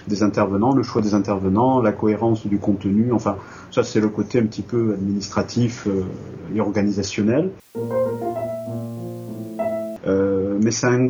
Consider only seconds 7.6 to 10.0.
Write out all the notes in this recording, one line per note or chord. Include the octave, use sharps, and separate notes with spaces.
A#2 A#4
C5
A#2 A#4
F4
A#2 E5
A#2
F3
A2
A2 E5